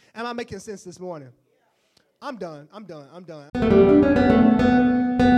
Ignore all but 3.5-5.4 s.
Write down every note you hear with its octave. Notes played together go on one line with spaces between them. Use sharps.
B3
A3
G3
D4
C#4
B3
A3
B3
B3